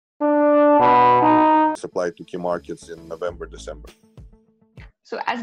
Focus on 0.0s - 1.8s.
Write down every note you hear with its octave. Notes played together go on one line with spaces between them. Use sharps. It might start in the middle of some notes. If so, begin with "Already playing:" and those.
D4
B2
D#4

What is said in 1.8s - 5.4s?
supply to key markets in November, December. So, as